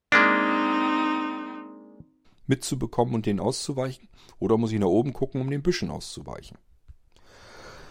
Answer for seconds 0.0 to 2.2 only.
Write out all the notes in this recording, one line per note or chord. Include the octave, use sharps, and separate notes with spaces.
G#3 A#3 C4 D4 D#4